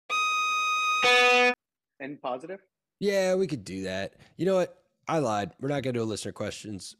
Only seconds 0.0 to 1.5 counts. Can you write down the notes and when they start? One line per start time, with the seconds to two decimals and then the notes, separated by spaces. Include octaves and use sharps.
0.11 D#6
1.04 B3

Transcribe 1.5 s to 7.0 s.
and positive? Yeah, we could do that. You know what? I lied. We're not going to do listener questions.